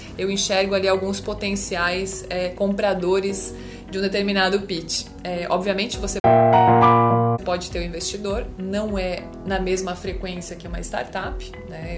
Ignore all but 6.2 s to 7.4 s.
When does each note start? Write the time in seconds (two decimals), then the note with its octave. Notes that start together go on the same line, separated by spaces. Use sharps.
6.24 A#2 E5 G5
6.53 F#5 A#5
6.67 A#2
6.81 B5 D6
7.10 A#2